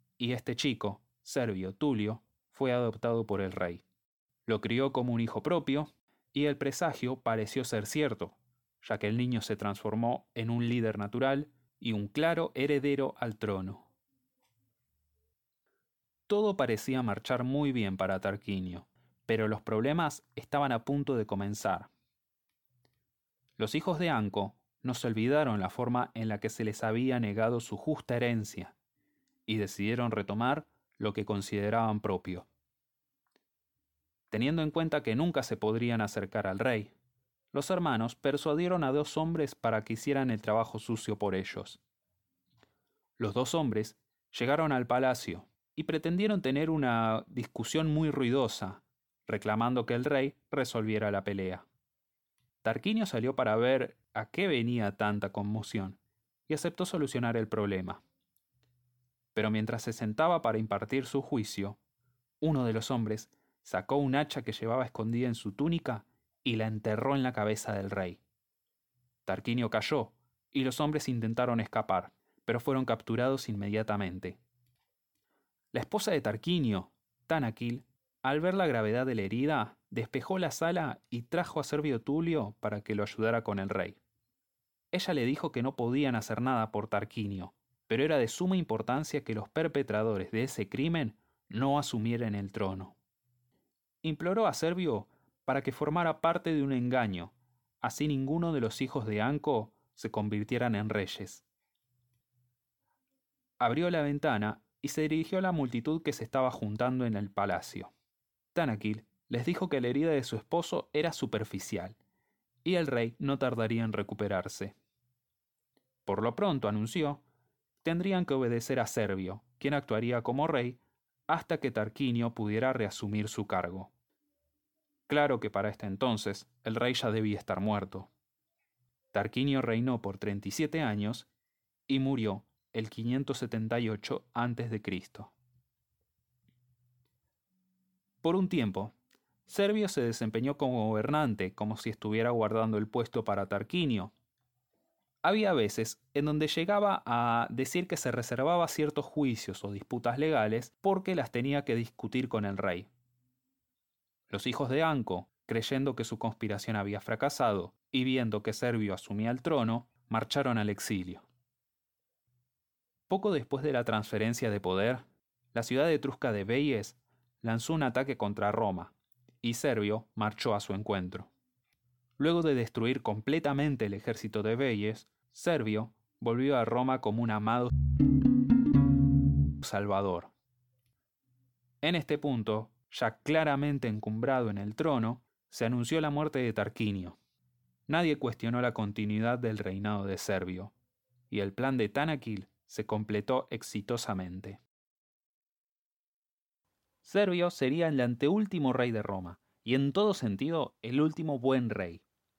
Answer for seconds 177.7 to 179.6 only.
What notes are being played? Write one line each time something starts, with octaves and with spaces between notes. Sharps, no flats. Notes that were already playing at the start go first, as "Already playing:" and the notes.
Already playing: D2 C#3
D2 C#3 C4 D4
B3 C#4
A#3 C4
D4
D2 C#3 B3 C#4